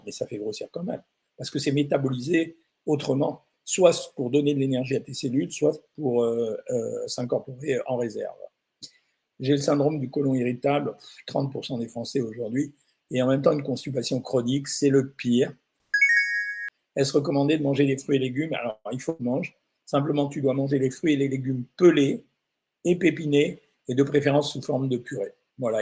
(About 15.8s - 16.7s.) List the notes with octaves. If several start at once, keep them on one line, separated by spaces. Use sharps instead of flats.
G#6
C#7
A#6
G#6